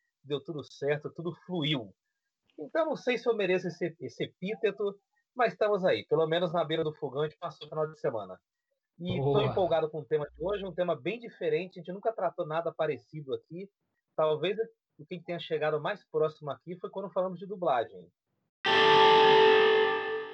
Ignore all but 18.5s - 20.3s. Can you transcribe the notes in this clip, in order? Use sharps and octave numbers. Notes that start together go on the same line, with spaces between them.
G4 A4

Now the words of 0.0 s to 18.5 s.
deu tudo certo, tudo fluiu. Então não sei se eu mereço esse, esse epíteto, mas estamos aí, pelo menos na beira do fogão, a gente passou o final de semana. E estou empolgado com o tema de hoje, um tema bem diferente. A gente nunca tratou nada parecido aqui. Talvez o que tenha chegado mais próximo aqui foi quando falamos de dublagem.